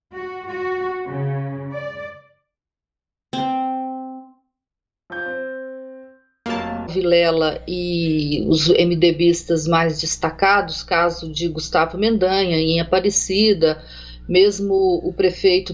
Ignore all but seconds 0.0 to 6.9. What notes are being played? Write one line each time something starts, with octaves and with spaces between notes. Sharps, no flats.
F#4
F#4
C#3
D5
C4
F3 G6
C4
F1 F#3 A#3 A5 F7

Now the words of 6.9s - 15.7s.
Vilela e os MDBistas mais destacados, caso de Gustavo Mendanha em Aparecida, mesmo o prefeito